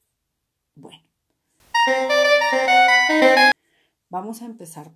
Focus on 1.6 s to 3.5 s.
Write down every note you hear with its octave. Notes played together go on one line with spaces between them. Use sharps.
A#5
C4
D5
D5
A#5
C4
F#5
B5
D#4
C4
G#5